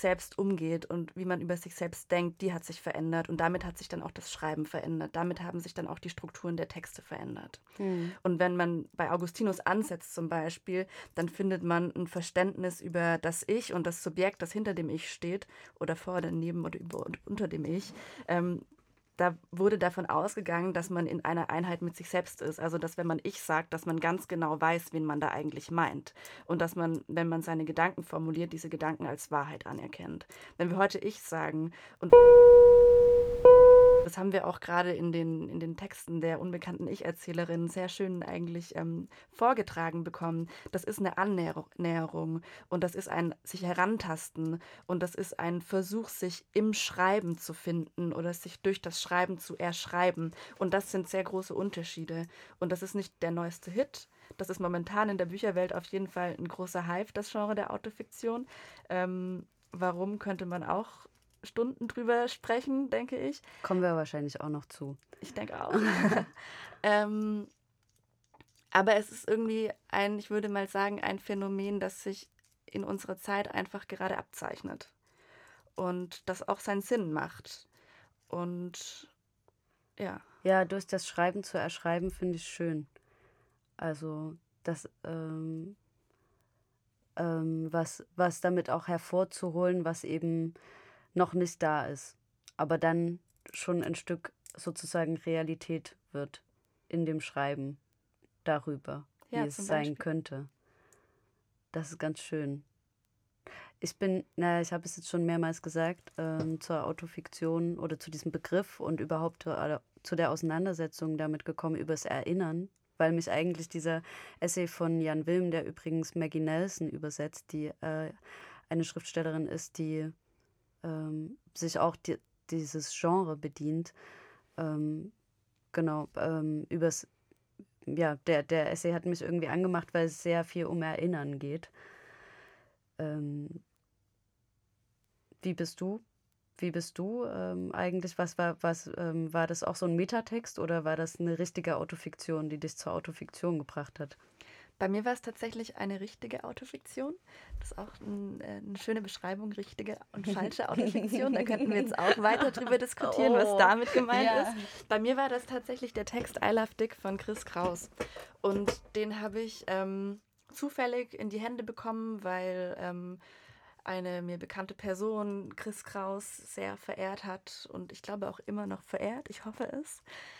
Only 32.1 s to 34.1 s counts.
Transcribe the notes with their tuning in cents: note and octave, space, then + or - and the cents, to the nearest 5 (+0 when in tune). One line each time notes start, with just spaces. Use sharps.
B4 -35
B4 +10